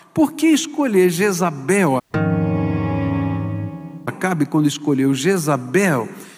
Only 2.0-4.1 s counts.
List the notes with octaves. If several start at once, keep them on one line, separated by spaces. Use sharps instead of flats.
E2 G#2 C3 D#3 F3 C#4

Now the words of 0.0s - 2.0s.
Por que escolher Jezabel?